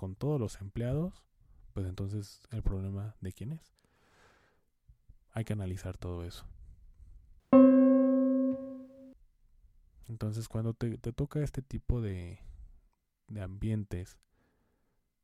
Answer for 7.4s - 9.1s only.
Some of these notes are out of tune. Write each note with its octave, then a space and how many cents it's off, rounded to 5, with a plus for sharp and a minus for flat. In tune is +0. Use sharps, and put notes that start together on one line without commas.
C4 -15 C#5 -40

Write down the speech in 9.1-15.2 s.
Entonces cuando te, te toca este tipo de, de ambientes,